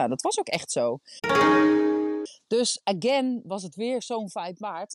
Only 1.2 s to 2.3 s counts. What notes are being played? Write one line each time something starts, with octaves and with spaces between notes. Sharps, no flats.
A#4
C#4
G#4
D#4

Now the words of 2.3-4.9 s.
Dus again was het weer zo'n fijn paard.